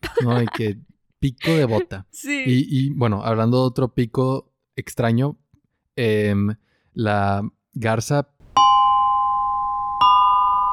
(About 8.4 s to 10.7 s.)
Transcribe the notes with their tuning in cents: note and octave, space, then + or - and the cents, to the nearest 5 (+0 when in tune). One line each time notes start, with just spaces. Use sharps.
G#5 -30 C6 -15
B5 +25 D#6 -45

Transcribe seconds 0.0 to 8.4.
¿No? Y que pico de bota. Sí. Y, y, bueno, hablando de otro pico extraño, em, la garza